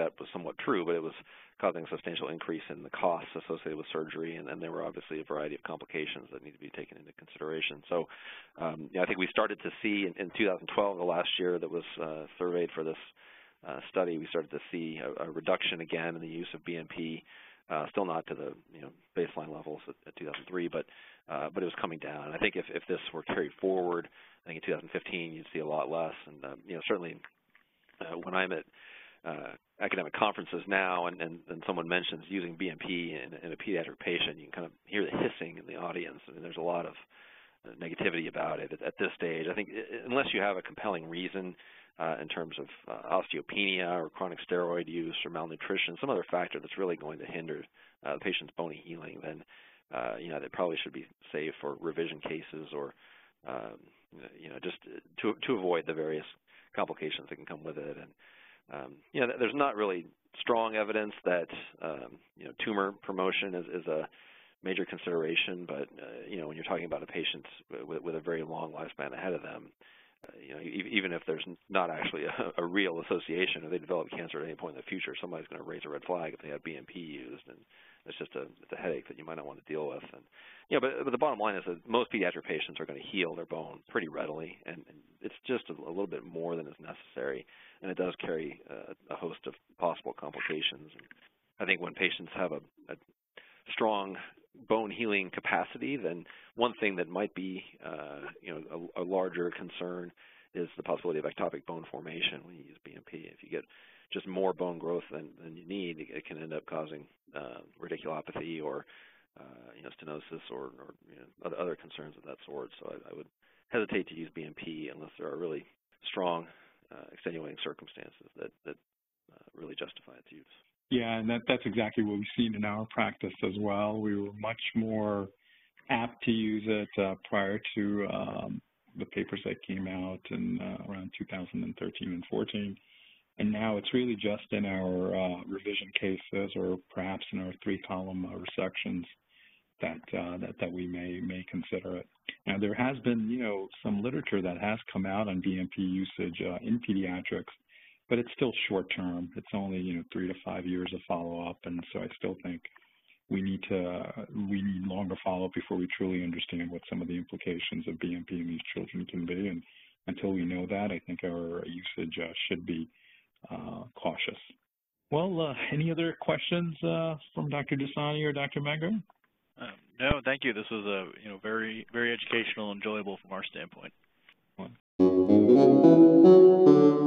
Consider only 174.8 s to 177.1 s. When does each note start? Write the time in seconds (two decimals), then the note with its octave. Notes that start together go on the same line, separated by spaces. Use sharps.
175.00 F#2
175.28 G#2
175.48 B2
175.56 C#3
175.83 E3
176.24 F#3
176.66 D3